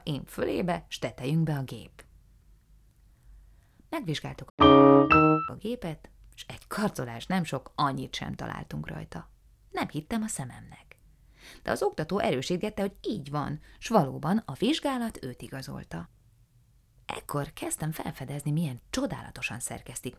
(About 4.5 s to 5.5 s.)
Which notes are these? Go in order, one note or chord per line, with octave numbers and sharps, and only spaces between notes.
C#3 D#4 D6 G7
D#3 E6 E7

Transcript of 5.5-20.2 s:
a gépet, és egy karcolás nem sok, annyit sem találtunk rajta. Nem hittem a szememnek. De az oktató erősítette, hogy így van, s valóban a vizsgálat őt igazolta. Ekkor kezdtem felfedezni, milyen csodálatosan szerkesztik